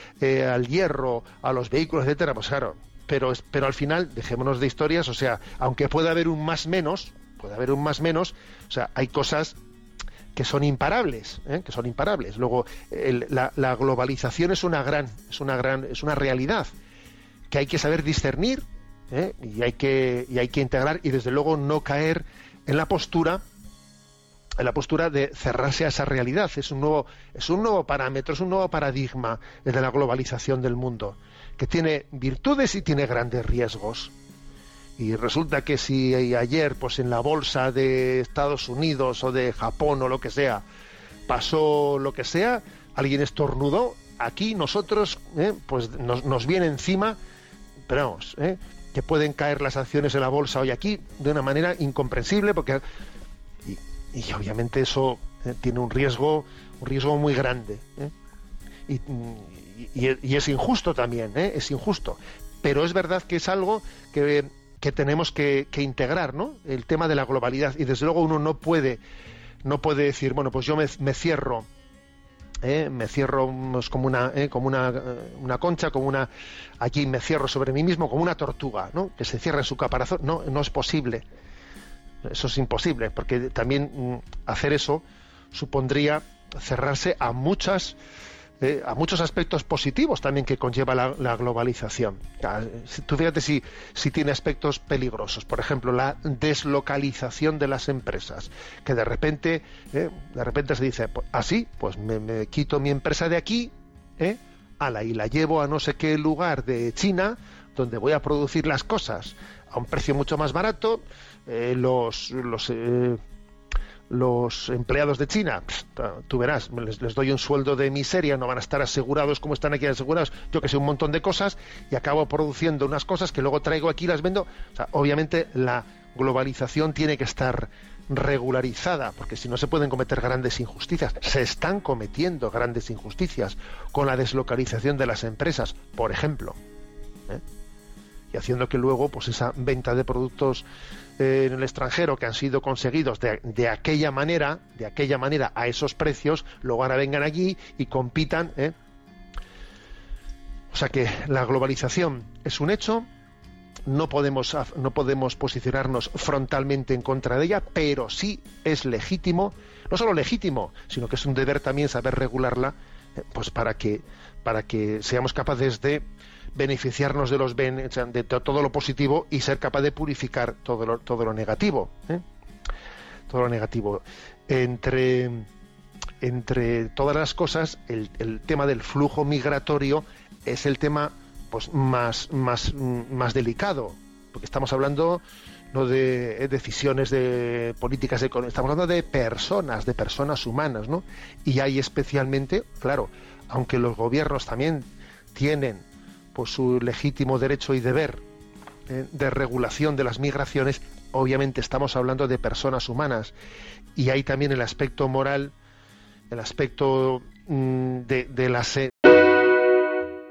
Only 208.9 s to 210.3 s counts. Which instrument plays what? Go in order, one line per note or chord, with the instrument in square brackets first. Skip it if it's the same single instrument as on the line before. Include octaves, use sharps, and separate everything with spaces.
[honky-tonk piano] D#4 F#4 B4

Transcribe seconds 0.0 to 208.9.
al hierro, a los vehículos, etcétera, pues claro, pero, pero al final, dejémonos de historias, o sea, aunque pueda haber un más menos, puede haber un más menos, o sea, hay cosas que son imparables, ¿eh? que son imparables. Luego, la, globalización es una gran, es una gran, es una realidad que hay que saber discernir ¿eh? y hay que y hay que integrar y desde luego no caer en la postura en la postura de cerrarse a esa realidad. Es un nuevo, es un nuevo parámetro, es un nuevo paradigma de la globalización del mundo, que tiene virtudes y tiene grandes riesgos. Y resulta que si ayer, pues en la bolsa de Estados Unidos o de Japón o lo que sea, pasó lo que sea, alguien estornudó, aquí nosotros, eh, pues nos, viene encima, pero vamos, eh, que pueden caer las acciones en la bolsa hoy aquí de una manera incomprensible, porque y, obviamente eso eh, tiene un riesgo, un riesgo muy grande. Y, y, es injusto también, es injusto. Pero es verdad que es algo que que tenemos que, integrar, ¿no? El tema de la globalidad. Y desde luego uno no puede, no puede decir, bueno, pues yo me, cierro, ¿eh? me cierro pues, como una, ¿eh? como una, eh, una, concha, como una, aquí me cierro sobre mí mismo como una tortuga, ¿no? Que se cierra en su caparazón. No, no es posible. Eso es imposible, porque también mm, hacer eso supondría cerrarse a muchas eh, a muchos aspectos positivos también que conlleva la, globalización. Tú fíjate si, si tiene aspectos peligrosos, por ejemplo, la deslocalización de las empresas, que de repente, eh, de repente se dice, así, pues, pues me, quito mi empresa de aquí, ¿eh? Ala, y la llevo a no sé qué lugar de China, donde voy a producir las cosas a un precio mucho más barato, eh, los, los los empleados de China, tú verás, les, doy un sueldo de miseria, no van a estar asegurados como están aquí asegurados, yo que sé, un montón de cosas, y acabo produciendo unas cosas que luego traigo aquí y las vendo. obviamente la globalización tiene que estar regularizada, porque si no se pueden cometer grandes injusticias. Se están cometiendo grandes injusticias con la deslocalización de las empresas, por ejemplo. ¿eh? Haciendo que luego pues esa venta de productos eh, en el extranjero que han sido conseguidos de, aquella manera, de aquella manera a esos precios, luego ahora vengan aquí y compitan. ¿eh? O sea que la globalización es un hecho, no podemos, no podemos posicionarnos frontalmente en contra de ella, pero sí es legítimo, no solo legítimo, sino que es un deber también saber regularla, eh, pues para que, para que seamos capaces de beneficiarnos de los de todo lo positivo y ser capaz de purificar todo lo, todo lo negativo. ¿eh? Todo lo negativo. Entre, entre todas las cosas, el, el, tema del flujo migratorio es el tema pues, más, más, más delicado, porque estamos hablando no de decisiones de políticas estamos hablando de personas, de personas humanas, ¿no? Y hay especialmente, claro, aunque los gobiernos también tienen por su legítimo derecho y deber eh, de regulación de las migraciones, obviamente estamos hablando de personas humanas. Y hay también el aspecto moral, el aspecto mm, de, la,